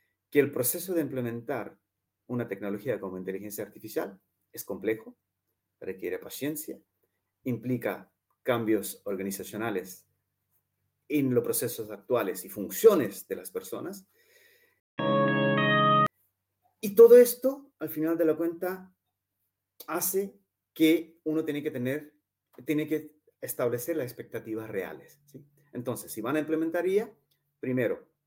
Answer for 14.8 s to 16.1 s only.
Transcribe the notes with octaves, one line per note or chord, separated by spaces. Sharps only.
C#3 E3 G#3 D#4 C#5
C#5
D#5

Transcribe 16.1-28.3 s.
Y todo esto, al final de la cuenta, hace que uno tiene que tener, tiene que establecer las expectativas reales. Entonces, si van a implementar IA, primero,